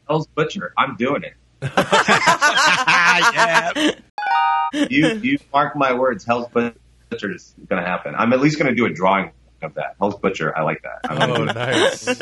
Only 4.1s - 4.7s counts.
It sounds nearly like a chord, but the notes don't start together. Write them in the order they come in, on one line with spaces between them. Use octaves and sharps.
G#5 F#6 G5 A#5 D#6